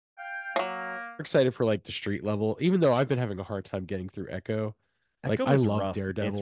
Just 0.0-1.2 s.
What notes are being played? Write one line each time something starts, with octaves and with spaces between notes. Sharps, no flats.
F5 G5
F3 F#3 A#3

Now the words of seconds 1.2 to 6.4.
excited for like the street level, even though I've been having a hard time getting through Echo. Like, I love rough. It's